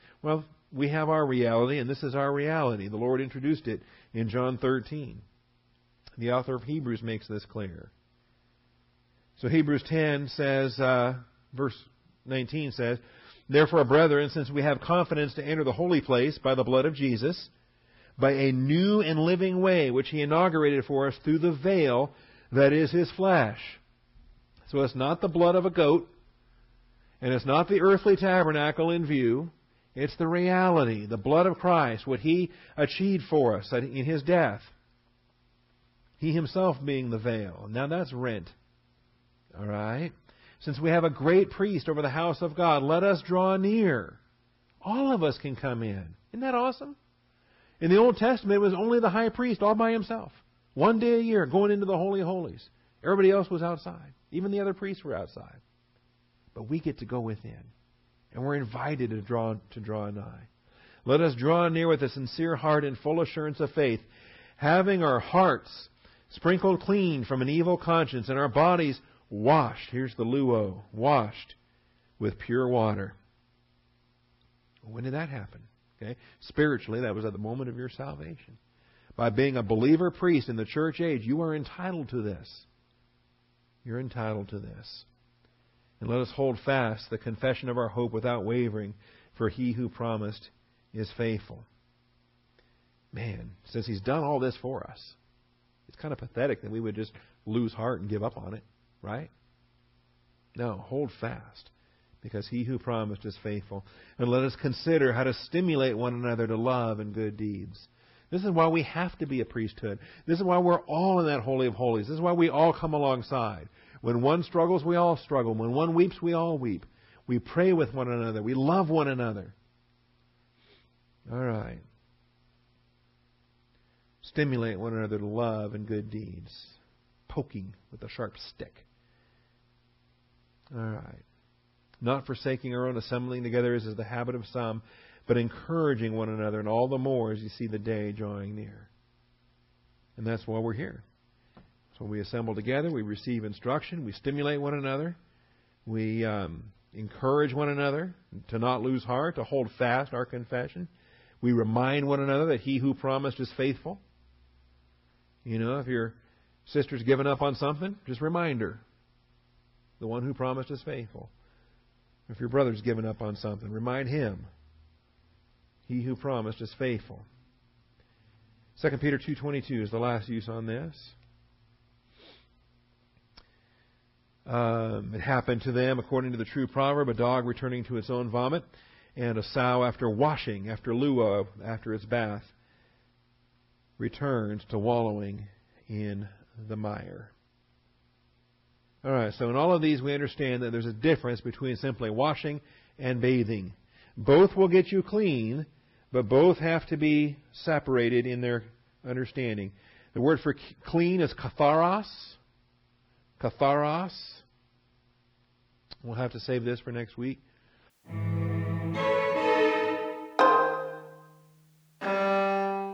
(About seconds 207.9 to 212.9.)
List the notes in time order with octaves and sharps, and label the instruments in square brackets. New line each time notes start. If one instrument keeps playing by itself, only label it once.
[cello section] G#2 E3
A4 B4 C#5
D#4 A4 B4
[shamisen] D#3 C5
[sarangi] G3